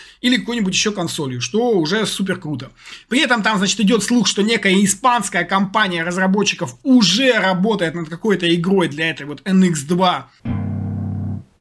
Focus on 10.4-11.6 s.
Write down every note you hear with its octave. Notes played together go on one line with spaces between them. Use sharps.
G2 C3 D#3 A#3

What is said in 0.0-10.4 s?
или какой-нибудь еще консолью, что уже супер круто. При этом там, значит, идет слух, что некая испанская компания разработчиков уже работает над какой-то игрой для этой вот NX2